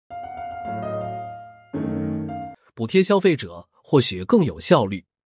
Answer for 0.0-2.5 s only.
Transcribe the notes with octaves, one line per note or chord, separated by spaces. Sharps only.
F5
F#5
F5
F5
A2 F#3 A3 F5
D#5
F5
F#2 D#3 A3
F5